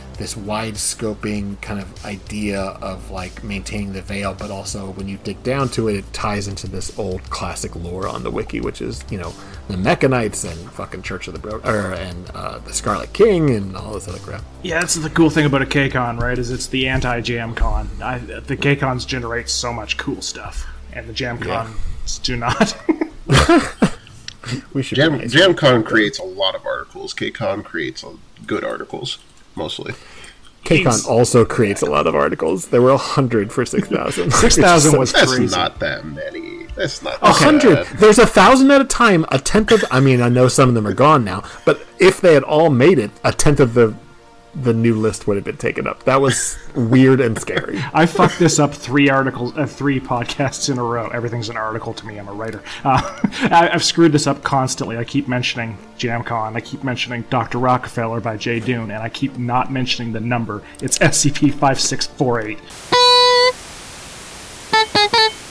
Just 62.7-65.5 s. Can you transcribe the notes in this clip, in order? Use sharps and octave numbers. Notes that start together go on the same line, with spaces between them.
B4
A4
G#4
A#4
A4